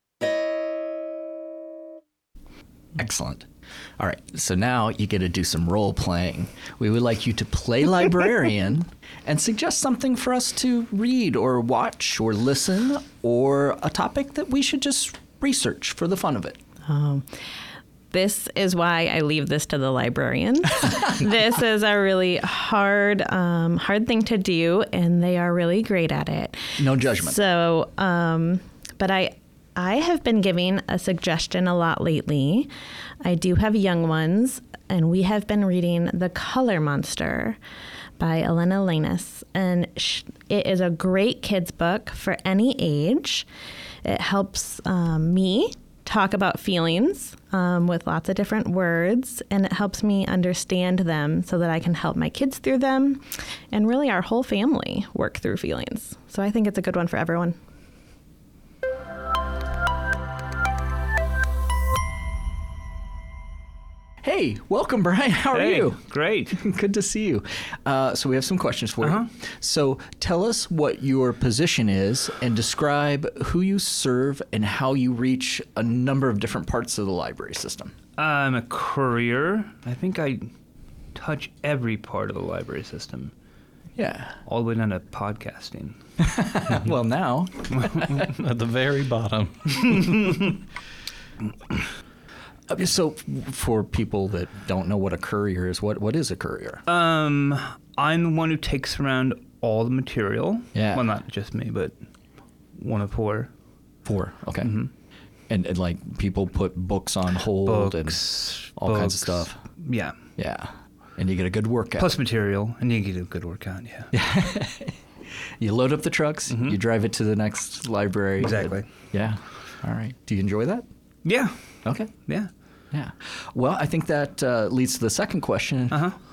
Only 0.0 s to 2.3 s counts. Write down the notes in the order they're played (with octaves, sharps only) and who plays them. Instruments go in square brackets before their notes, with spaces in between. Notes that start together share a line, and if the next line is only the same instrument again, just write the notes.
[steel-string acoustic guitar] E4 C#5 D#5